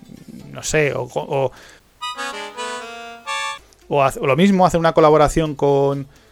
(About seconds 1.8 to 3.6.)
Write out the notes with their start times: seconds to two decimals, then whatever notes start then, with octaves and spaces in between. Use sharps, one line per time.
2.02 B5 D#6
2.17 B3 C#4
2.32 G#3 D4
2.57 A3 B3 B4
2.79 A#3
3.27 C#5 A5 D6